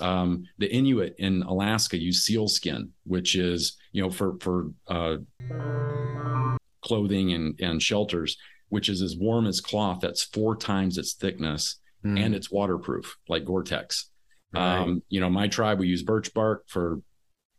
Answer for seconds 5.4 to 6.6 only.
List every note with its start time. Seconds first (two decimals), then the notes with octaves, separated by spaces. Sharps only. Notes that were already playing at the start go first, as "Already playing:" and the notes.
Already playing: B2
5.50 D#3
5.60 D3
5.90 A#2
6.01 B2
6.16 D3
6.26 D3
6.35 C3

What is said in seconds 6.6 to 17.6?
clothing and and shelters, which is as warm as cloth. That's four times its thickness, mm. and it's waterproof, like Gore-Tex. Right. Um, you know, my tribe we use birch bark for,